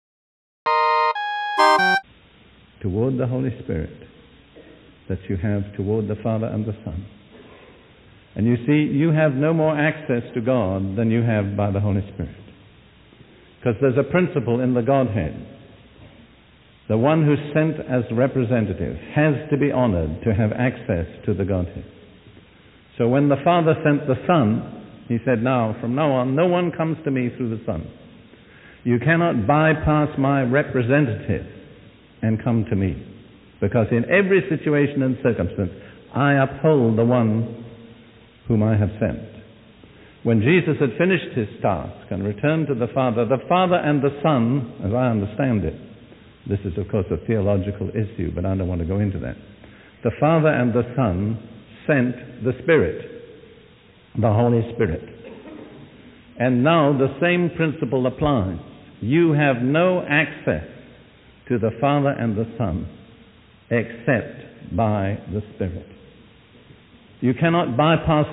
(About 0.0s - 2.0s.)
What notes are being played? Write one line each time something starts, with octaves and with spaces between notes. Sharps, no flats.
A#4 D#5 C6
G#5
D#4 G4 C6
F#3 G5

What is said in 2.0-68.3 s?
toward the Holy Spirit that you have toward the Father and the Son. And you see, you have no more access to God than you have by the Holy Spirit. Because there's a principle in the Godhead the one who's sent as representative has to be honored to have access to the Godhead. So when the Father sent the Son, he said, now, from now on, no one comes to me through the Son. You cannot bypass my representative and come to me. Because in every situation and circumstance, I uphold the one whom I have sent. When Jesus had finished his task and returned to the Father, the Father and the Son, as I understand it, this is, of course, a theological issue, but I don't want to go into that. The Father and the Son sent the Spirit, the Holy Spirit. And now the same principle applies. You have no access to the Father and the Son except by the Spirit. You cannot bypass